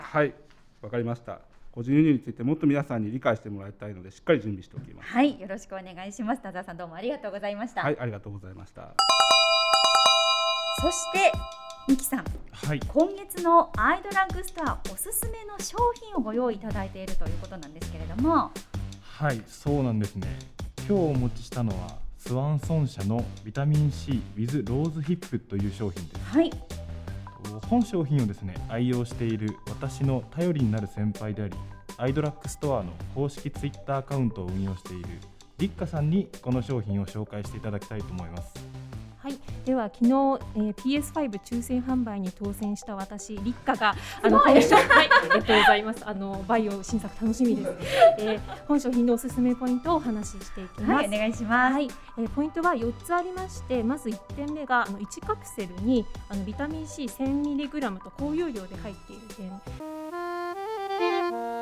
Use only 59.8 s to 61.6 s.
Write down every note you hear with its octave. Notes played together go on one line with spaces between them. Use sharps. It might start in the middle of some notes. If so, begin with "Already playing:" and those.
Already playing: D#4
F4
G4
A4
G4
G4
F4 A4
G4
F4
A#3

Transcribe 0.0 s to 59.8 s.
はいわかりました。個人輸入についてもっと皆さんに理解してもらいたいのでしっかり準備しておきます。はいよろしくお願いします。田澤さんどうもありがとうございました。はいありがとうございました。そしてミキさん、はい、今月のアイドラッグストアおすすめの商品をご用意いただいているということなんですけれども。はいそうなんですね 今日お持ちしたのはスワンソン社のビタミン C with ローズヒップという商品です、はい、本商品をですね愛用している私の頼りになる先輩でありアイドラッグストアの公式ツイッターアカウントを運用しているリッカさんにこの商品を紹介していただきたいと思います はい、では昨日、えー、PS5 抽選販売に当選した私立花があの本商 はいありがとうございます。あのバイオ新作楽しみです、えー、本商品のおすすめポイントをお話ししていきます、はい、お願いします、はい。えー、ポイントは4つありましてまず1点目があの1カプセルにあのビタミン C1000 ミリグラムと高容量で入っている点。